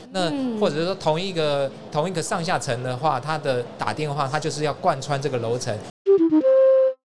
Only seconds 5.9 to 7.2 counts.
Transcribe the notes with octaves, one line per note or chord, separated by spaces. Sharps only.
G4
E4
D#4
C5